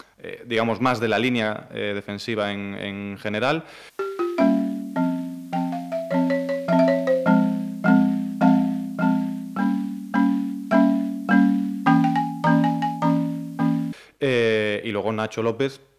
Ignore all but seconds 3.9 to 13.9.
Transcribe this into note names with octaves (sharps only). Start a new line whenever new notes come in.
G4
F4
G3 A#3 C#4 E5
F3 C4
F3 C4 G5
F5
E5
F3 C4 C#5
C#5
C#5
F3 C4 E5
E5
C#5
C5
F3 G#3 C4
F3 G#3 C4
F3 G#3 C4 F5
F3 G#3 C4
G3 A#3 C#4
G3 A#3 C#4
G3 A#3 C#4 E5
G3 A#3 C#4
E3 A#3 C#4 G5
G5
G#5
E3 A#3 C#4 A#5
G#5
G#5
E3 A#3 C#4 A#5
E3 A#3 C#4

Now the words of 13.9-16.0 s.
Y luego Nacho López,